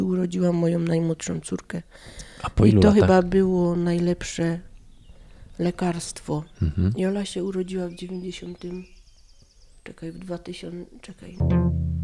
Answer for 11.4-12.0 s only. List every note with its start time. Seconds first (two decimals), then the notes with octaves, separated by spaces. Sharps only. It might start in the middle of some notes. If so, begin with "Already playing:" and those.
Already playing: E2 C3
11.50 F3